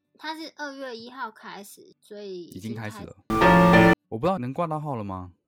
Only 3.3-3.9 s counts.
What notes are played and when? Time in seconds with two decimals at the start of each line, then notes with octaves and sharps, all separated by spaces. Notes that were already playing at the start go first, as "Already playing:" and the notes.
Already playing: A2 D6
3.41 F3 C#4 A#5
3.73 A2 D5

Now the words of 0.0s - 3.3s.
他是二月一号开始，所以已经开始了。